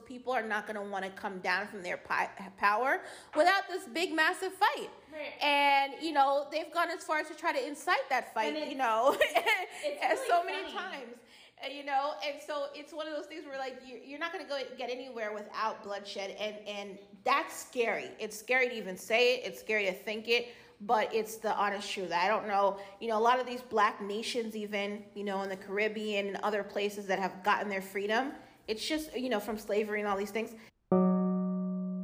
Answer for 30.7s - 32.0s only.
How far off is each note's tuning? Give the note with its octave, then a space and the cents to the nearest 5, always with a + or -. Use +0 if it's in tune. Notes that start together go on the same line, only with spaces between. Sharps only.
F#3 +0 D#5 -25 D6 +0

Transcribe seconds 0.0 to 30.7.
people are not going to want to come down from their pi- power without this big, massive fight. Right. And, you know, they've gone as far as to try to incite that fight, you know, as so really many times. You know, and so it's one of those things where like you- you're not going to go get anywhere without bloodshed, and and that's scary. It's scary to even say it. It's scary to think it, but it's the honest truth. I don't know. You know, a lot of these black nations, even you know, in the Caribbean and other places that have gotten their freedom, it's just you know from slavery and all these things.